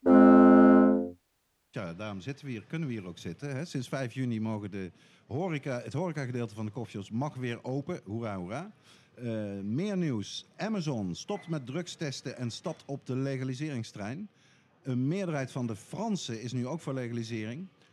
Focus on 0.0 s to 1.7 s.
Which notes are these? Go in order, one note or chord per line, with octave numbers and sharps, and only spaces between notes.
F2 G#3 C4